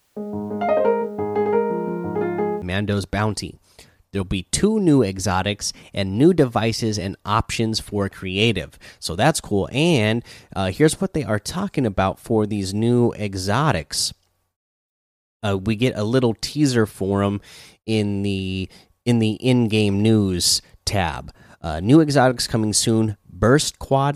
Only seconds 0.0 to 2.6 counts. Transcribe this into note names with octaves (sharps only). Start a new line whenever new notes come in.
G#3
G#2
G#3
F5
G#3 D#5
C5
G#3 A#4
G#3
G#2 G#4
G#3 G#4
G#4
G#3 A#4
F3
F3
G#2
G#4
F3 F4
G#3 G#4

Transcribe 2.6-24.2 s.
Mando's Bounty. There'll be two new exotics and new devices and options for creative. So that's cool. And uh, here's what they are talking about for these new exotics. Uh, we get a little teaser for them in the in the in-game news tab. Uh, new exotics coming soon burst quad